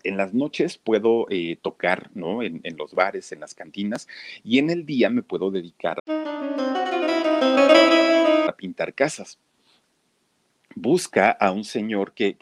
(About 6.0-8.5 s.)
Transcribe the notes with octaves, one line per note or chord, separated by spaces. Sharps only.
D#4
D4
C#4
C4
F#4
F#4
F4
D#4
E4
D#4
C4
C#4
D#4
E4
E4
D#4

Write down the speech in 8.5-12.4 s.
a pintar casas busca a un señor que,